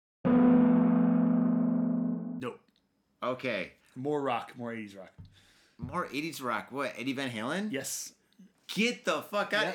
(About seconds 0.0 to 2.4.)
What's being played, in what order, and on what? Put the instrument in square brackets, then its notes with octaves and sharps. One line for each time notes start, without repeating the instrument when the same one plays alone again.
[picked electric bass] F3 A3 B3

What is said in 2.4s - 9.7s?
Nope. Okay. More rock, more eighties rock. More 80s rock. What? Eddie Van Halen? Yes. Get the fuck out.